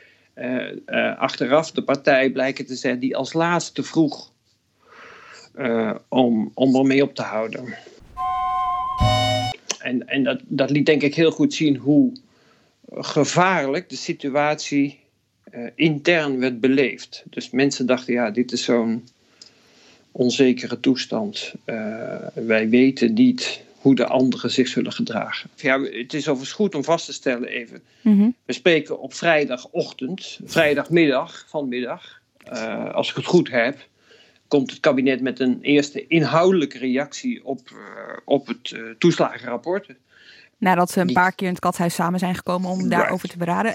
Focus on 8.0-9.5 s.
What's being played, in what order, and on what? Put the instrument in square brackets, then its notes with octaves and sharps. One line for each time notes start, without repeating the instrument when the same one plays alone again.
[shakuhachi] F#5 [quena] C6
[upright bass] A2 C4 [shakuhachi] D#5 [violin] F#5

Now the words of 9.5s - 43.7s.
En, en dat, dat liet denk ik heel goed zien hoe gevaarlijk de situatie intern werd beleefd. Dus mensen dachten, ja, dit is zo'n onzekere toestand. wij weten niet hoe de anderen zich zullen gedragen. Ja, het is overigens goed om vast te stellen even. Mm-hmm. We spreken op vrijdagochtend, vrijdagmiddag, vanmiddag. Uh, als ik het goed heb, komt het kabinet met een eerste inhoudelijke reactie op, uh, op het uh, toeslagenrapport. Nadat ze een paar keer in het kathuis samen zijn gekomen om daarover te beraden.